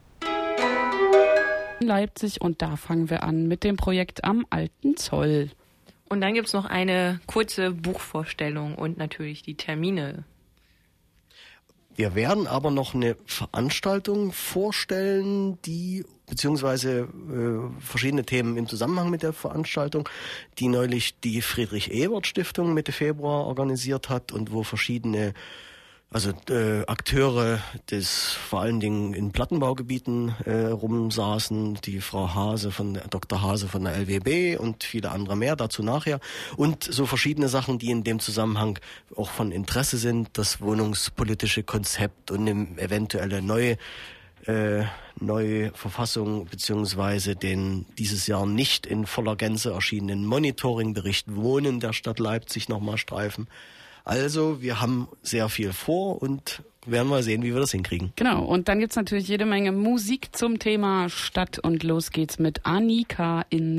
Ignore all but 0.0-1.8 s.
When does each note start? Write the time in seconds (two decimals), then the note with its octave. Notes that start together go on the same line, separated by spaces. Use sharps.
0.22 E4 G#4
0.58 B3 C4 A#5 B5
0.92 G4
1.13 D4 D#4 B4
1.36 G#5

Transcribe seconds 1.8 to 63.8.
Leipzig. Und da fangen wir an mit dem Projekt am Alten Zoll. Und dann gibt's noch eine kurze Buchvorstellung und natürlich die Termine. Wir werden aber noch eine Veranstaltung vorstellen, die beziehungsweise äh, verschiedene Themen im Zusammenhang mit der Veranstaltung, die neulich die Friedrich Ebert Stiftung Mitte Februar organisiert hat und wo verschiedene also äh, Akteure des vor allen Dingen in Plattenbaugebieten äh, rumsaßen, die Frau Hase von Dr. Hase von der LWB und viele andere mehr, dazu nachher. Und so verschiedene Sachen, die in dem Zusammenhang auch von Interesse sind, das wohnungspolitische Konzept und eine eventuelle neue äh, neue Verfassung beziehungsweise den dieses Jahr nicht in voller Gänze erschienenen Monitoringbericht Wohnen der Stadt Leipzig nochmal streifen. Also wir haben sehr viel vor und werden mal sehen, wie wir das hinkriegen. Genau, und dann gibt's natürlich jede Menge Musik zum Thema Stadt und los geht's mit Annika in